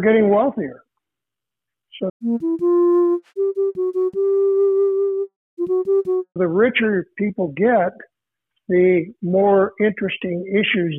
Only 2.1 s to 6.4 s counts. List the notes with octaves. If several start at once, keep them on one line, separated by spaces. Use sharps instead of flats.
A#3
E4
F4
G4
G4
F#4
F#4
G4
F4
F#4
G4
F#4